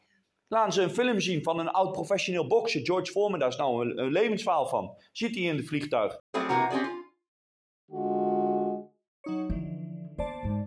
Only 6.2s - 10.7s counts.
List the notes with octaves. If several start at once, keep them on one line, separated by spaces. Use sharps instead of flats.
F#3 G3 A3 C4 G#4 C5
C3 E3 A#3 F#4 A#5
C4 C#4 G4 G#4 D5
F4
D3 G#3 F4 F#4
F#3 D#4 C#5
D3 E3 F3 E4
A#3 B3 C5 D5 A5
G#2 G#3